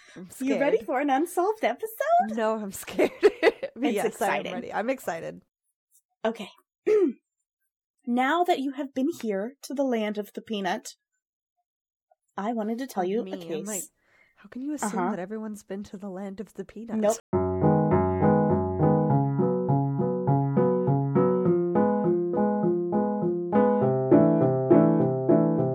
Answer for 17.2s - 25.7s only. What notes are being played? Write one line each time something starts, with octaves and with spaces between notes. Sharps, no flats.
F#2
D#3 G#3 B3
F#2
D#3 G#3 B3
F#2
D#3 G#3 B3
C#3
F#3 B3
C#3
F#3 B3
C#3
F#3 B3
C#3
F#3 B3
F3
G#3 B3
F3
G#3 B3
F3
G#3 B3
F3
G#3 B3
C3
E3 A3 D4
C3
E3 A3 D4
C3
E3 A3 D4
C3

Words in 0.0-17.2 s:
I'm scared. You ready for an unsolved episode? No, I'm scared. It's yes, I exciting. am ready. I'm excited. Okay. now that you have been here to the land of the peanut, I wanted to tell you Me, a case. like, how can you assume Uh-huh. that everyone's been to the land of the peanut? Nope,